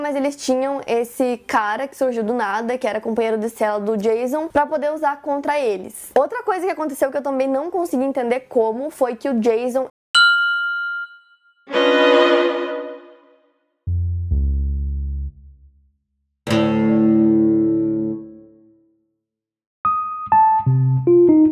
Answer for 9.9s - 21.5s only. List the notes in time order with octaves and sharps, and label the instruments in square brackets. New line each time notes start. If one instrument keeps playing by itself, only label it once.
[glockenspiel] F6 F#7
[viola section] C#4 D4 F4 B4 D#5
[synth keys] F2
C#2
[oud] D2 A2
[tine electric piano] D#6
A5
C3
F4
D#4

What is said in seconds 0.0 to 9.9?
mas eles tinham esse cara que surgiu do nada, que era companheiro de cela do Jason, para poder usar contra eles. Outra coisa que aconteceu que eu também não consegui entender como foi que o Jason